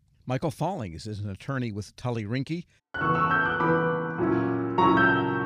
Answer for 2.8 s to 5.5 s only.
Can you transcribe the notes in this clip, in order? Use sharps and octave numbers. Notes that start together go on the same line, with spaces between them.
F#6
E3 B3 E4 C#6 E6
C#6 E6
E6 G6
D6 F#6
E3 B3 E4 B5 D6
A#2 F#3 C#4 E4
A#2 F#3 C#4 E4 A#5 C#6
E6 G6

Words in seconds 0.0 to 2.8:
Michael Fallings is an attorney with Tully Rinckey.